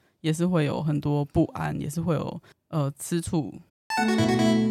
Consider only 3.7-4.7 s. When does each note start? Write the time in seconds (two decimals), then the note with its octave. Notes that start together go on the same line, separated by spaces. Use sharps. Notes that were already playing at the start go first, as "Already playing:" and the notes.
3.90 A5
3.97 A3 F#5
4.08 F#4
4.18 B2 E4
4.29 F#4
4.39 A3 E4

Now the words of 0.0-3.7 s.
也是会有很多不安，也是会有呃吃醋